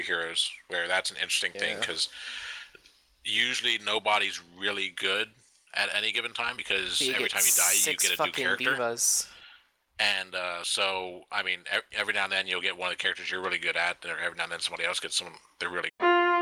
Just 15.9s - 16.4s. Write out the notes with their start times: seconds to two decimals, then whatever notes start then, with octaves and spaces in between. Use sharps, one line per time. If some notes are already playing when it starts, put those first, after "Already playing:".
16.01 F4